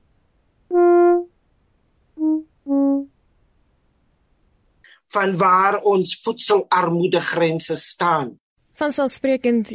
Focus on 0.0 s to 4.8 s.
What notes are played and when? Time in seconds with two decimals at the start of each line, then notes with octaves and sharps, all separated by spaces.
0.73 F4
2.19 D#4
2.68 C#4